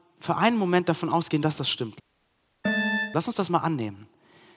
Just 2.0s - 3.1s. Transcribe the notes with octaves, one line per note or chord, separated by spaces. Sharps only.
G#3 A3 A5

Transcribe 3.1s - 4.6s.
Lass uns das mal annehmen.